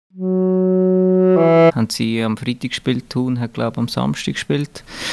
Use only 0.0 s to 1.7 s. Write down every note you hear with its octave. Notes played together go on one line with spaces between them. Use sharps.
F#3
E3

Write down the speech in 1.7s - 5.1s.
Haben sie am Freitag gespielt, Thun hat glaube ich am Samstag gespielt.